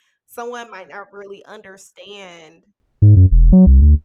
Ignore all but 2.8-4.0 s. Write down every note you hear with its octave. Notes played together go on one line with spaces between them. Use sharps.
G#2
F#2
E1
F#3
C2
D2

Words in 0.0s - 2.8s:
someone might not really understand